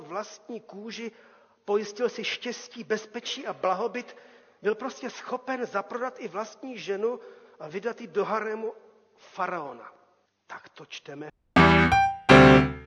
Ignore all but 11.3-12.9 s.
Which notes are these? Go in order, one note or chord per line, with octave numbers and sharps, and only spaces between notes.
E2 E3 G3
G5
D2 C3 G3 C4 G5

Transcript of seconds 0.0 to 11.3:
vlastní kůži, pojistil si štěstí, bezpečí a blahobyt, byl prostě schopen zaprodat i vlastní ženu a vydat ji do harému faraona. Tak to čteme